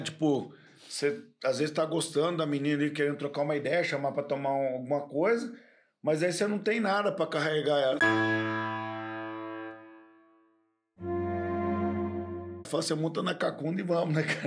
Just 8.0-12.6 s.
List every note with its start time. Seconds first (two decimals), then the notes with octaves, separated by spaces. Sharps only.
8.01 A2 E4 G#6
11.01 F#2 G#3 F4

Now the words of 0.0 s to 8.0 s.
Tipo, você às vezes tá gostando da menina ali, querendo trocar uma ideia, chamar pra tomar um- alguma coisa, mas aí você não tem nada pra carregar ela.